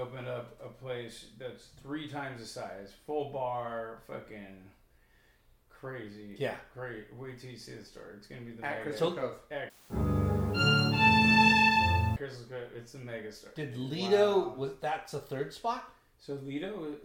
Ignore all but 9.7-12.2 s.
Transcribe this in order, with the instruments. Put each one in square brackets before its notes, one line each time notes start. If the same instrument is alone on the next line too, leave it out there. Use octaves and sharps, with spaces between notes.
[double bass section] D2 G2 G#3
[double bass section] A2 D3 F#3 [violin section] F6
[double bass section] F1 E2 A3 [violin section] A5
[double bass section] F2 A2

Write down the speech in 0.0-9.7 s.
opened up a place that's three times the size, full bar, fucking crazy. Yeah. Great. Wait till you see the store. It's gonna be the At mega. Crystal Cove. At